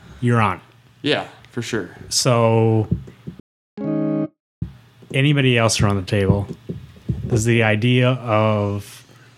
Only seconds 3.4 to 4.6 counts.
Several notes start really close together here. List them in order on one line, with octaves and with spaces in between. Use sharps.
G#3 C#4 D#3 D#4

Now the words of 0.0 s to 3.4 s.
you're on. Yeah, for sure. So